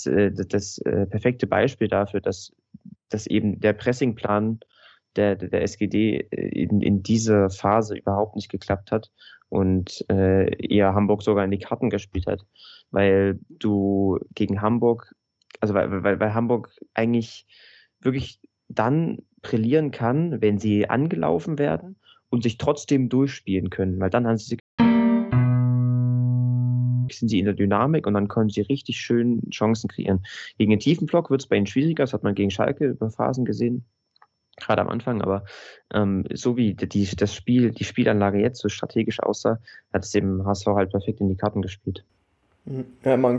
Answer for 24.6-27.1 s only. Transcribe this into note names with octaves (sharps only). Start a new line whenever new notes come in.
G3 A3 A#3
B2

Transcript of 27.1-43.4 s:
sie in der Dynamik und dann können sie richtig schön Chancen kreieren. Gegen den tiefen Block wird es bei ihnen schwieriger, das hat man gegen Schalke über Phasen gesehen, gerade am Anfang, aber ähm, so wie die, das Spiel, die Spielanlage jetzt so strategisch aussah, hat es dem HSV halt perfekt in die Karten gespielt. Ja, man